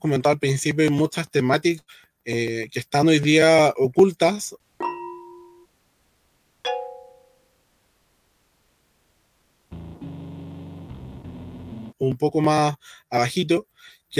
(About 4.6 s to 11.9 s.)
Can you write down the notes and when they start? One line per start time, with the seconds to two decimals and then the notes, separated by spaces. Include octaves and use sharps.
4.80 F4 A#5 B5
6.65 B4 C5 F#5 G#5
9.72 A1 E2
10.02 F#2 C#3 E3 C#4
10.89 E1 C2
11.24 F#1 F2 B2
11.71 F1 G#2 B2 A3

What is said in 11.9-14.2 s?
un poco más abajito, que